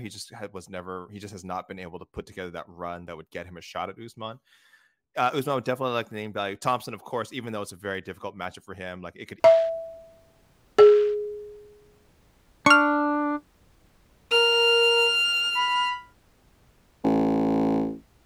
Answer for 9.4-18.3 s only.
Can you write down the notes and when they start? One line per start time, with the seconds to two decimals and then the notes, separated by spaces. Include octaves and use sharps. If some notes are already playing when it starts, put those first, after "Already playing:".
9.44 E5
10.78 G#4
12.66 D4 C#6 F6
14.31 A#4 F6
15.55 B5
17.04 A1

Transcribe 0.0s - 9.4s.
He just had, was never. He just has not been able to put together that run that would get him a shot at Usman. Uh, Usman definitely like the name value. Thompson, of course, even though it's a very difficult matchup for him, like it could